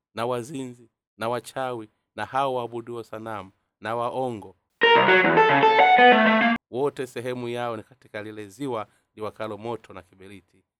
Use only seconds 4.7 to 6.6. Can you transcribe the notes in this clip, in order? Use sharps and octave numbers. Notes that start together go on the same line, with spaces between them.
A#4
C2
F#3
E2
A4
C#3
A4
F#5
B3
A3
A3
A#3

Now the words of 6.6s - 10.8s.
Wote sehemu yao ni katika lile ziwa liwakalo moto na kiberiti